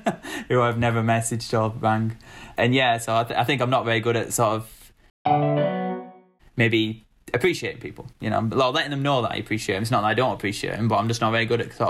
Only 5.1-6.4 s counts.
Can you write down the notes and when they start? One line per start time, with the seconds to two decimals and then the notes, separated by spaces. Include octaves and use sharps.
5.26 D3 F#5
5.43 E5
5.57 F#3 B3 D5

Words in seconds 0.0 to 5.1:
who I've never messaged or rang. And yeah, so I, th- I, think I'm not very good at sort of